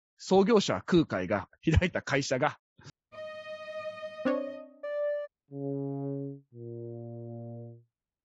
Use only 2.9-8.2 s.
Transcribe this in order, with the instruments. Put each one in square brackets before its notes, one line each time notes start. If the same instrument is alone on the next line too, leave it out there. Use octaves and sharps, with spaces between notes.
[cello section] D#5
[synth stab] C4 D4 C#5
[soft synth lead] D5
[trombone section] C#3
A#2